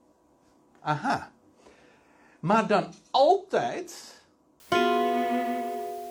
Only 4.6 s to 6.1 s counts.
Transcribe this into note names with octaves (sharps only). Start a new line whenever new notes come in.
B3 F4 F#4 G#4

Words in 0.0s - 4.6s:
Aha. Maar dan altijd